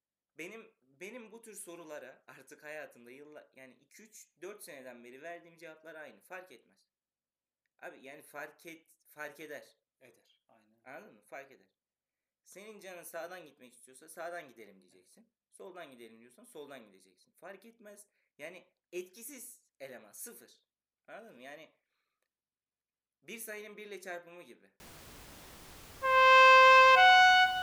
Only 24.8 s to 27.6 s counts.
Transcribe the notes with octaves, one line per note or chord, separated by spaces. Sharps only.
C5
F#5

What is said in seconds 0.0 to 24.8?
Benim benim bu tür sorulara artık hayatımda yıllar yani 2 3 4 seneden beri verdiğim cevaplar aynı. Fark etmez. Abi yani fark et fark eder. Eder. Aynen. Anladın mı? Fark eder. Senin canın sağdan gitmek istiyorsa sağdan gidelim diyeceksin. Soldan gidelim diyorsan soldan gideceksin. Fark etmez. Yani etkisiz eleman. Sıfır. Anladın mı? Yani bir sayının birle çarpımı gibi.